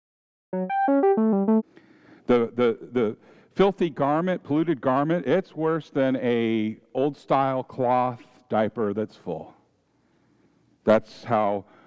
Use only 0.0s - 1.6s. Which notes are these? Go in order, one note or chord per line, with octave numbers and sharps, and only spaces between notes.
F#3
G5
C#4
G4
A3
G3
A3